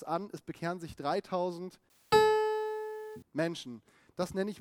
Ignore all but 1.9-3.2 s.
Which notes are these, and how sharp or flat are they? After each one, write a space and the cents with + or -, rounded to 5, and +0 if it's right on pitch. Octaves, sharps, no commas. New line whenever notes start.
A4 -35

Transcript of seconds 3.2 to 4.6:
Menschen. Das nenne ich